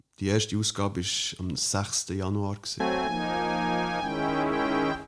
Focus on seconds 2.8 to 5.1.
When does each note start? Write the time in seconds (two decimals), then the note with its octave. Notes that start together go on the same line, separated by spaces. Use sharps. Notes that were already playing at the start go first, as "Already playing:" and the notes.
Already playing: F#3 A3 C4 G#5
3.07 F3 A#3 D#4
3.99 D#3 G#3 C#4 E4 G5
4.46 G5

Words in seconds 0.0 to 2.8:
die erste Ausgabe war am 6. Januar.